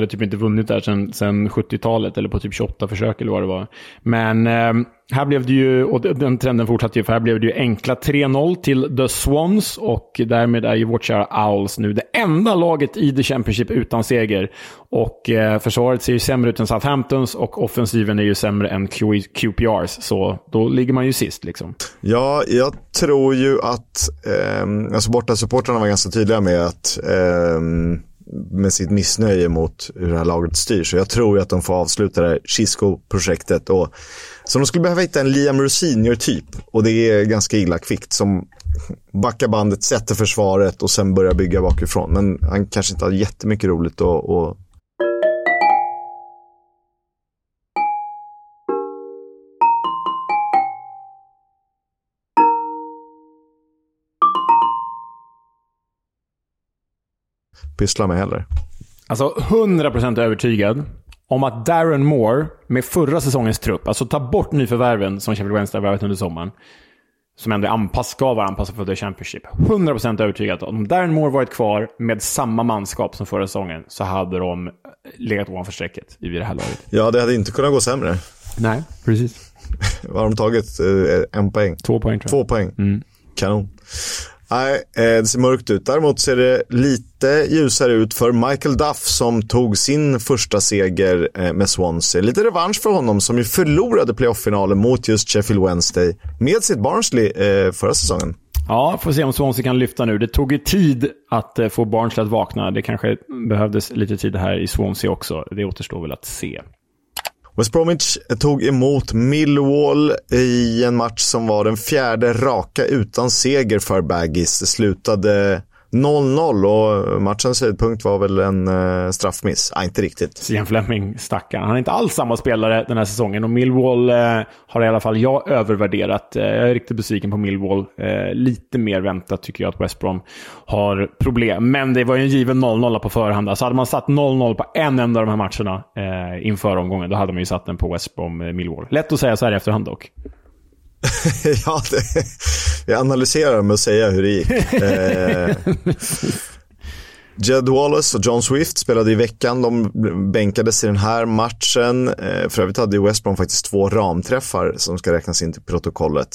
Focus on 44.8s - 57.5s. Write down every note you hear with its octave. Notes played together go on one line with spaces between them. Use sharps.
F4 A#4 D5
D#5
F5
G#5
G5
G#5
D4 G4 A#4
A#5
C6
C6
G#5
G5
D#4 A#4 A#5
D6
C6
A#5
C6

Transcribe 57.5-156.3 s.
pyssla med heller. Alltså 100% övertygad om att Darren Moore med förra säsongens trupp, alltså ta bort nyförvärven som Sheffield Wednesday har värvat under sommaren, som ändå anpass, ska vara anpassad för The Championship. 100% övertygad att om Darren Moore varit kvar med samma manskap som förra säsongen så hade de legat ovanför strecket i det här laget. Ja, det hade inte kunnat gå sämre. Nej, precis. Vad har de tagit? Eh, en poäng? Två poäng tror jag. Två poäng. Mm. Kanon. Nej, eh, det ser mörkt ut. Däremot ser det lite ljusare ut för Michael Duff som tog sin första seger eh, med Swansea. Lite revansch för honom som ju förlorade playoff-finalen mot just Sheffield Wednesday med sitt Barnsley eh, förra säsongen. Ja, får se om Swansea kan lyfta nu. Det tog ju tid att få Barnsley att vakna. Det kanske behövdes lite tid här i Swansea också. Det återstår väl att se. West Bromwich tog emot Millwall i en match som var den fjärde raka utan seger för Baggis. Det slutade 0-0 och matchens höjdpunkt var väl en eh, straffmiss. Nej, inte riktigt. Sian Fleming, stackarn. Han är inte alls samma spelare den här säsongen och Millwall eh, har i alla fall jag övervärderat. Eh, jag är riktigt besviken på Millwall. Eh, lite mer väntat tycker jag att West Brom har problem. Men det var ju en given 0-0 på förhand. Alltså hade man satt 0-0 på en enda av de här matcherna eh, inför omgången, då hade man ju satt den på West Brom-Millwall. Eh, Lätt att säga så här i efterhand dock. ja, det, jag analyserar med att säga hur det gick. eh, Jed Wallace och John Swift spelade i veckan. De bänkades i den här matchen. Eh, för övrigt hade West Brom faktiskt två ramträffar som ska räknas in till protokollet.